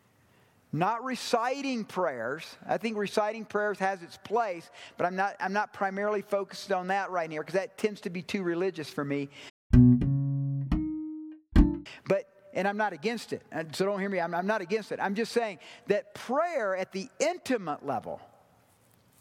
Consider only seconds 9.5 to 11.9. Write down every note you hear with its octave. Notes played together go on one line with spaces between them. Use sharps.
B2
C#3
D#4
D4 E4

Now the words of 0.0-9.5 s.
not reciting prayers. I think reciting prayers has its place, but I'm not, I'm not primarily focused on that right now because that tends to be too religious for me.